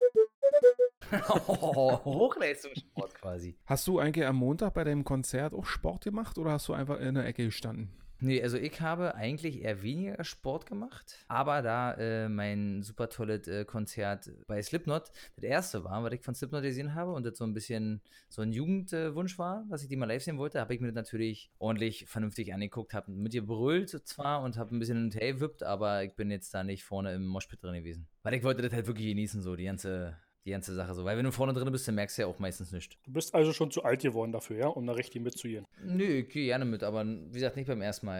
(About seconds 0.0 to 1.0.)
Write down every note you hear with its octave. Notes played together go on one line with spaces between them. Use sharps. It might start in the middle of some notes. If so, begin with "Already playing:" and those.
B4
A4
C#5
D5
B4
B4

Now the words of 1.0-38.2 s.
Oh, Hochleistungssport quasi. Hast du eigentlich am Montag bei deinem Konzert auch Sport gemacht oder hast du einfach in der Ecke gestanden? Nee, also ich habe eigentlich eher weniger Sport gemacht, aber da äh, mein super tolles äh, Konzert bei Slipknot das erste war, was ich von Slipknot gesehen habe und das so ein bisschen so ein Jugendwunsch äh, war, dass ich die mal live sehen wollte, habe ich mir das natürlich ordentlich vernünftig angeguckt, habe mit ihr brüllt zwar und habe ein bisschen hin und her gewippt, aber ich bin jetzt da nicht vorne im Moshpit drin gewesen. Weil ich wollte das halt wirklich genießen, so die ganze, die ganze Sache so. Weil wenn du vorne drin bist, dann merkst du ja auch meistens nichts. Du bist also schon zu alt geworden dafür, ja, um da richtig mitzugehen. Nö, ich gehe gerne mit, aber wie gesagt, nicht beim ersten Mal.